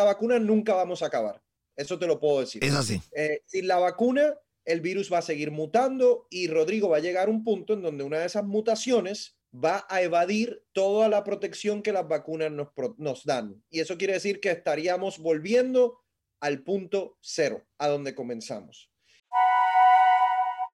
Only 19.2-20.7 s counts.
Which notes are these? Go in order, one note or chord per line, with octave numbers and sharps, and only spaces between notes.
F#5 A#5 B5